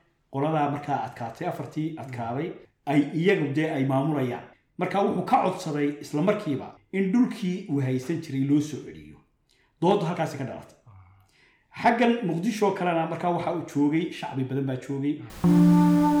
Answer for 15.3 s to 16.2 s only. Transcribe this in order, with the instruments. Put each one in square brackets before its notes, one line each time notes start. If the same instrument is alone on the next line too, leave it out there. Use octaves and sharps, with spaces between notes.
[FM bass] F3 [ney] D4